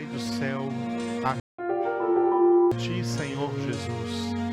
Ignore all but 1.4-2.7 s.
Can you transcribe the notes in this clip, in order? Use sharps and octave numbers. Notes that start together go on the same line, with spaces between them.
F4
G4 D5
A#4
F4 A4
G4
F4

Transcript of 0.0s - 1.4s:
do céu, a